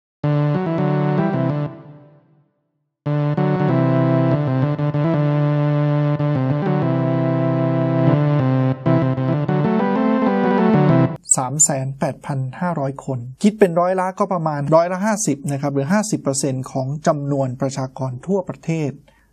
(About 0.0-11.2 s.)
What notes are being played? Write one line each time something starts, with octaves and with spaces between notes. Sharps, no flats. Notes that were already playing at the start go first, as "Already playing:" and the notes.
D3
F#3
E3
D3 F#3
E3 G3
C3 E3
D3
D3
D3 F#3
D3
C3 E3
D3
C3
D3
D3
D3
E3
D3
D3
C3
D3
G3
D3 F#3
C3 E3
D3
C3
C3 E3
C3
C3
E3
D3
D3 F#3
F#3 A3
G3 B3
A3 C4
A3
G3 B3
F#3
G3
F#3 A3
D3 F#3
C3 E3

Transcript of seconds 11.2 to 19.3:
3แสน 8,500 คน คิดเป็นร้อยละก็ประมาณร้อยละ 50 นะครับ หรือ 50%ของจำนวนประชากรทั่วประเทศ